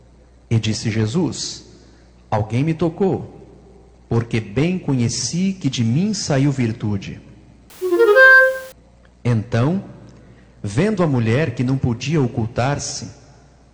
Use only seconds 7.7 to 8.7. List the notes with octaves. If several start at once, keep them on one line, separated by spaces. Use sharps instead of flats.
F#4
F4
A#4
G#4
C5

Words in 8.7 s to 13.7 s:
Então, vendo a mulher que não podia ocultar-se,